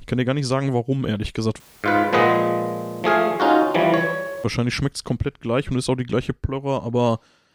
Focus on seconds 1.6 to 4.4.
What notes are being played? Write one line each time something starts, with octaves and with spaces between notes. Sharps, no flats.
G#2 F4 B4
A#2 F3 G#3 B4 D#5 F#5
F3 A3 G#4 F5
C#4 D#4 F4 F#4
E3 F3 G3
C#5